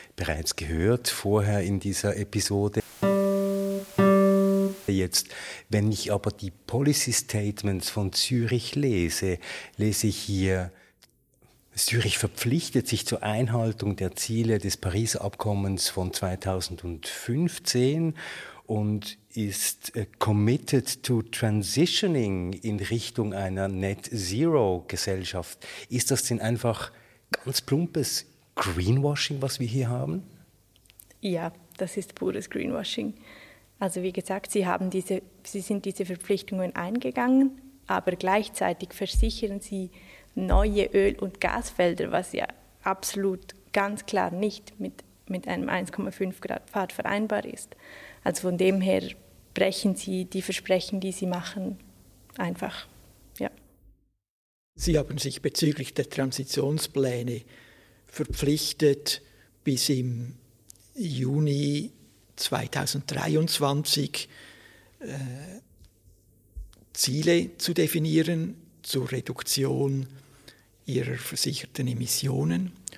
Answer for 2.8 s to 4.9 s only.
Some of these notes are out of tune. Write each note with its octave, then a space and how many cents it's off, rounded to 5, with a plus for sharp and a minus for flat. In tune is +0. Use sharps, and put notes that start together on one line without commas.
G3 +5
G3 -10